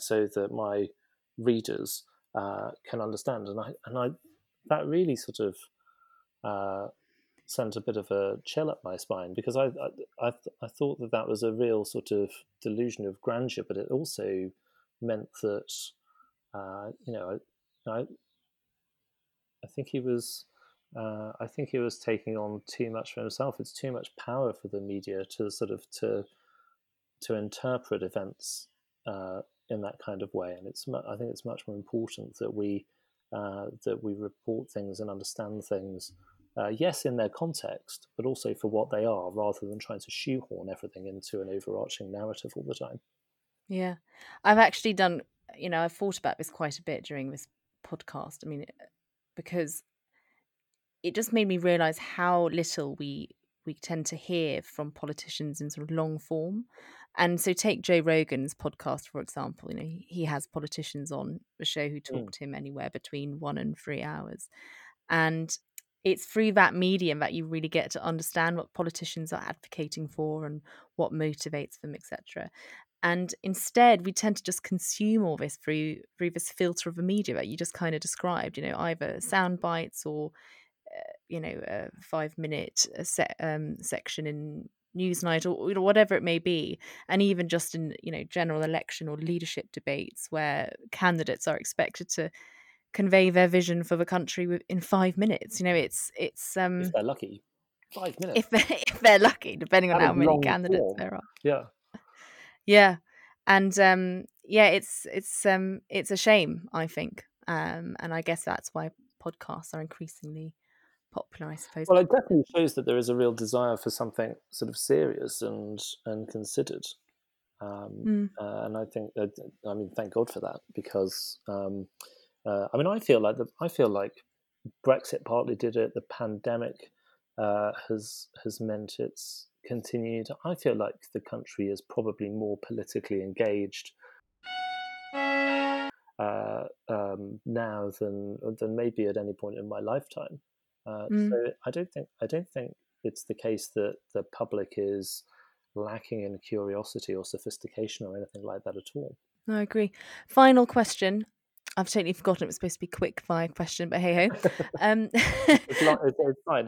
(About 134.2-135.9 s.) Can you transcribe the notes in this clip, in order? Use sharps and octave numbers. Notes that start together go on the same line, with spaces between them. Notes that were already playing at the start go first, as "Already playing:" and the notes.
F#5
C#4 E5
A#4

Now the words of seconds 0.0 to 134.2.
so that my readers uh, can understand. And I and I that really sort of uh, sent a bit of a chill up my spine because I I, I, I thought that that was a real sort of delusion of grandeur, but it also meant that uh, you know I, I think he was. Uh, I think he was taking on too much for himself. It's too much power for the media to sort of to to interpret events uh, in that kind of way. And it's I think it's much more important that we uh, that we report things and understand things. Uh, yes, in their context, but also for what they are, rather than trying to shoehorn everything into an overarching narrative all the time. Yeah, I've actually done. You know, I've thought about this quite a bit during this podcast. I mean, because it just made me realize how little we we tend to hear from politicians in sort of long form. And so take Joe Rogan's podcast, for example, you know, he has politicians on the show who talk mm. to him anywhere between one and three hours. And it's through that medium that you really get to understand what politicians are advocating for and what motivates them, etc. And instead, we tend to just consume all this through through this filter of a media that you just kind of described. You know, either sound bites or you know a five minute set, um, section in Newsnight or you know, whatever it may be, and even just in you know general election or leadership debates where candidates are expected to convey their vision for the country in five minutes. You know, it's it's um if they're lucky, five minutes. If they're, if they're lucky, depending on how many candidates form. there are. Yeah, yeah, and um yeah, it's it's um it's a shame, I think, um, and I guess that's why podcasts are increasingly popular, I suppose. Well, it definitely shows that there is a real desire for something sort of serious and and considered. Um, mm. uh, and I think that, I mean, thank God for that because um, uh, I mean, I feel like the, I feel like Brexit partly did it. The pandemic uh, has has meant it's continued. I feel like the country is probably more politically engaged